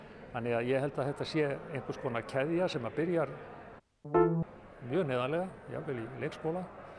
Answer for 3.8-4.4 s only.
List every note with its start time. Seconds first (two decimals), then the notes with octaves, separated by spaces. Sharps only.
4.05 D3
4.14 E3 F4 A4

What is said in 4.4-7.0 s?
mjög neðanlega, jáfnvel í leikskóla